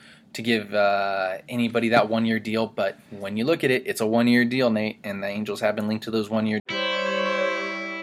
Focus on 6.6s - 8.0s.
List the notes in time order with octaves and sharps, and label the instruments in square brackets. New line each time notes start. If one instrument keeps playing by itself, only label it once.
[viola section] G3 [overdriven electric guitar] E4 [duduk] C5 [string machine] C#5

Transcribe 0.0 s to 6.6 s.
to give uh, anybody that one year deal, but when you look at it, it's a one year deal, Nate, and the Angels have been linked to those one year